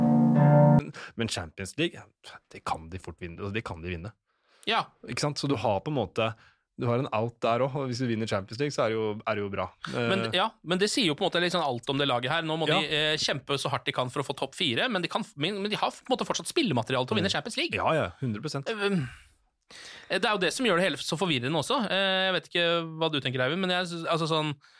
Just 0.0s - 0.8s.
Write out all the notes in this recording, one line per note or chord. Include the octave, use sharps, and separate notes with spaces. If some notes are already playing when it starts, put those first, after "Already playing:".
Already playing: D2 D3 F3 A#3
D2 D3 F3 A#3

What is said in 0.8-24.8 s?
Men, men Champions League, det kan de fort vinne. altså, Det kan de vinne. Ja, Ikke sant? Så du har på en måte du har en out der òg, og hvis du vinner Champions League, så er det jo, er det jo bra. Eh, men, ja, men det sier jo på en måte sånn alt om det laget her. Nå må Ja. de eh, kjempe så hardt de kan for å få topp fire, men de, kan, men, men de har på en måte fortsatt spillemateriale til å vinne Champions League. ja, ja, 100%. Det er jo det som gjør det hele så forvirrende også. Eh, Jeg vet ikke hva du tenker, Eivind, men jeg, altså sånn,